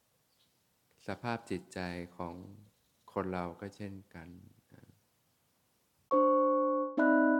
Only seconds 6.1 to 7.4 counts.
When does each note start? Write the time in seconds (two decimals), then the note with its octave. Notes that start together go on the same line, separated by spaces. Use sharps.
6.11 D4 C5 C#6
6.97 C4 D#4 D5 E5 B5 F#6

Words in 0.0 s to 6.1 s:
สภาพจิตใจของคนเราก็เช่นกัน